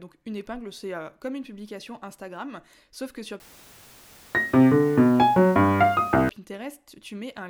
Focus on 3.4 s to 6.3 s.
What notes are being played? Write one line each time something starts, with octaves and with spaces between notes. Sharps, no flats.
A#6
C3
D3
B2
G#5
F#3
G2
F5
D#6
C2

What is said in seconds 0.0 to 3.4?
donc une épingle c'est euh, comme une publication Instagram, sauf que sur